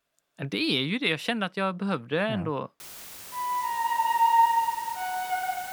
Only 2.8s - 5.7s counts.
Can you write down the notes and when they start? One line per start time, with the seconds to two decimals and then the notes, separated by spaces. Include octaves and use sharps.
3.34 B5
3.64 A#5
4.97 F#5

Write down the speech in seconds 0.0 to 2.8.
Det är ju det. Jag kände att jag behövde ändå.